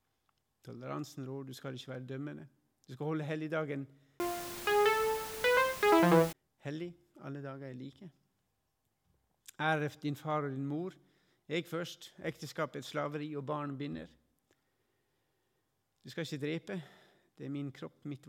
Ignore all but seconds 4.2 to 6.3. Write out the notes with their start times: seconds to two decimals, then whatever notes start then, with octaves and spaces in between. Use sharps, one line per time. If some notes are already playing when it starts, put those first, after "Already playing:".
Already playing: F4
4.67 G#4
4.86 A4
5.44 B4
5.57 C5
5.83 G#4
5.92 E4
6.02 F3
6.12 E3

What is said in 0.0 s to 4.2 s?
Toleransen rår, du skal ikke være dømmende. Du skal holde helligdagen